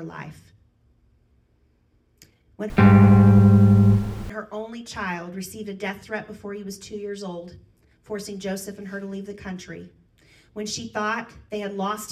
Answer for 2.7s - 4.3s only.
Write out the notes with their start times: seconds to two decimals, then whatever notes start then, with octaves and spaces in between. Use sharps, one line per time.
2.78 G#2 G3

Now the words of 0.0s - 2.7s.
life. When